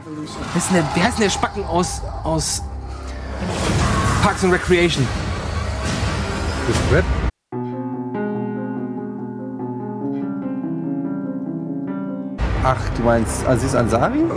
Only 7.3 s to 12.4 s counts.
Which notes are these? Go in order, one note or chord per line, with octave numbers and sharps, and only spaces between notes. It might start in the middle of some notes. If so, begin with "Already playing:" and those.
B2
C4
B2
G#3
B2
C4
B2
G#3
B2
C4
B2
G#3
C#3
G3
C4
E3
C#3
G3
C4
E3
C#3
G3
C4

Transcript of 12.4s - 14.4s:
Ach, du meinst Aziz Ansari?